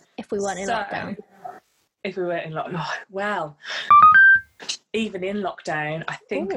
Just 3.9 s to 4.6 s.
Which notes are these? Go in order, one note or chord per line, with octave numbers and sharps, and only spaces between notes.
D6
D#6
G6